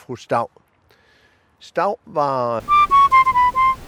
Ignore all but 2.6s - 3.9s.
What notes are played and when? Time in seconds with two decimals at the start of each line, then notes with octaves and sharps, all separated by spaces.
2.69 D6
2.91 C#6
3.12 C6
3.26 C6
3.34 B5
3.55 C6